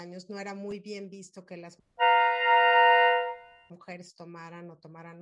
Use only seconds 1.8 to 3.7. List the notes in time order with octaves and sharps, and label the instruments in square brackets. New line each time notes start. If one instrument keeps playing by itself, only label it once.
[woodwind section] B4 F5 A#5